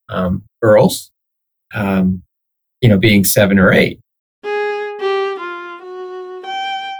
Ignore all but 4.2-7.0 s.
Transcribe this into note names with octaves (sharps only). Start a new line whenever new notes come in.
G#4
G4
F4
F#4
G5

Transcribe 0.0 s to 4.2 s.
um, girls, um, you know, being seven or eight.